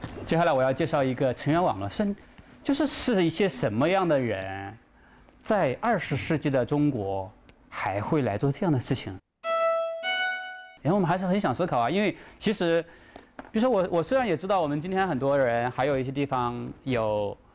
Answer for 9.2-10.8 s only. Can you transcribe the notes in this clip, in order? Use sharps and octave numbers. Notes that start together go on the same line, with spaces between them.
E5
F#5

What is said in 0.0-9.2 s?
接下来我要介绍一个成员网络，是就是是一些什么样的人，在二十世纪的中国还会来做这样的事情？